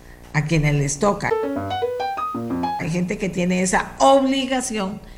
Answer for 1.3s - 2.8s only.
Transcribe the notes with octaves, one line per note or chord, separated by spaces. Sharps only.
A4
C#4
G2
F#5
B4
G5
D#6
A#2
F2
G#5